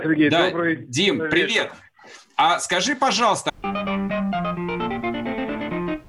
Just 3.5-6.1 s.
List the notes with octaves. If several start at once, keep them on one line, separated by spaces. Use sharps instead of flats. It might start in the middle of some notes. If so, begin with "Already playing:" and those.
G2 G4
D#5
G3 D5
G3 D#5
F3 F5
D#5
F3
A#4
A#2 A4
G4
A#2 F4
D4
A3 C4
C4
A2 D4
D4
F3 D#4
D#4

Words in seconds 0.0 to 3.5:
Сергей, да, добрый Дим, привет. Вечер. А скажи, пожалуйста,